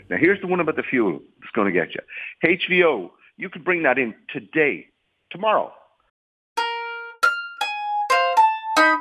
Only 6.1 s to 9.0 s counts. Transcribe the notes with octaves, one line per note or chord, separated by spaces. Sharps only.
A#4
F6
G#5
C5 F5
A5
D#4 B5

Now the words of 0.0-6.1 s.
Now, here's the one about the fuel that's going to get you. HVO, you could bring that in today, tomorrow.